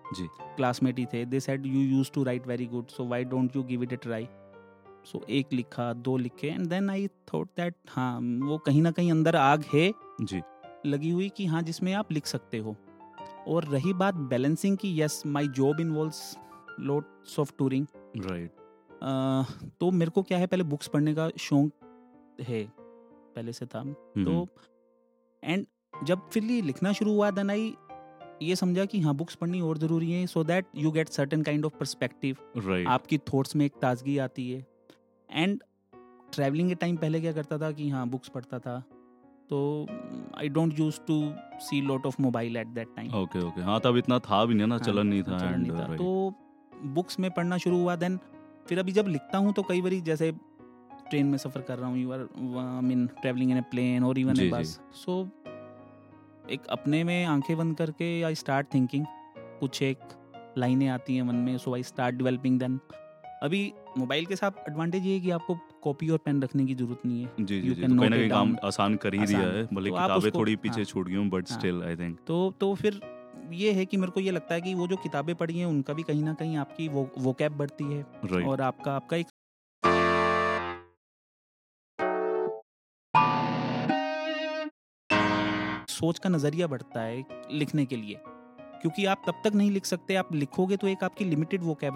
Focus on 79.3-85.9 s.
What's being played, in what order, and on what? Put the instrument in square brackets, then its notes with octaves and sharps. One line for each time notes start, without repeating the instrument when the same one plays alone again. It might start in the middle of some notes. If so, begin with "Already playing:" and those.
[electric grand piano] F2 F4 D6 [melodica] A3 D5
[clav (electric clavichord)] F#3 D#4 [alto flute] F#4 [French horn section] A4 [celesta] C#5 E5 G5
[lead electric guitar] D#2 B2 [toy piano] A5 B5 D6
[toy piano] C#4 [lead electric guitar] D#4
[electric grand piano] B1 G#2 D#4 E7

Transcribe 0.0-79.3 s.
ji. Classmate ही थे. They said you use to write very good so why don't you give it a try so एक लिखा दो लिखे and then I thought that हाँ वो कहीं ना कहीं अंदर आग है। जी. लगी हुई कि हाँ जिसमें आप लिख सकते हो। और रही बात बैलेंसिंग की yes my job involves lots of touring right तो मेरे को क्या है पहले बुक्स पढ़ने का शौक है पहले से था। हम्म, तो एंड जब फिर ये लिखना शुरू हुआ देन आई ये समझा कि हाँ बुक्स पढ़नी और ज़रूरी है so that you get certain kind of perspective right आपकी थॉट्स में एक ताजगी आती है। एंड ट्रैवलिंग के टाइम पहले क्या करता था कि हाँ बुक्स पढ़ता था। तो I don't use to see lot of mobile at that time okay okay हाँ तब इतना था भी नहीं ना चलन नहीं था चलन नहीं था. तो बुक्स में पढ़ना शुरू हुआ देन फिर अभी जब लिखता हूँ तो कई बार जैसे ट्रेन में सफ़र कर रहा हूँ you are I mean travelling in a plane और इवन ए बस सो एक अपने में आँखें बंद करके आई स्टार्ट थिंकिंग कुछ एक लाइनें आती हैं मन में so I start developing then अभी मोबाइल के साथ एडवांटेज ये है कि आपको कॉपी और पेन रखने की ज़रूरत नहीं है. जी जी जी। तो कहीं ना कहीं काम आसान कर ही दिया है भले तो किताबें थोड़ी पीछे हाँ। छूट गई हूँ बट। स्टिल आई थिंक तो तो फिर ये है कि मेरे को ये लगता है कि वो जो किताबें पढ़ी हैं उनका भी कहीं ना कहीं आपकी वो वो कैब बढ़ती है। राइट और आपका आपका एक